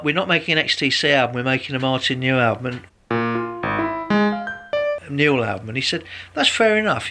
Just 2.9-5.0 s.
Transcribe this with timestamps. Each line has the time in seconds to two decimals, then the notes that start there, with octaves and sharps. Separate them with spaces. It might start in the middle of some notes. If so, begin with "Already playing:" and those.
3.11 A#2
3.35 F4
3.63 G#1
3.79 E4
4.10 G#3
4.32 F5
4.47 G6
4.73 D5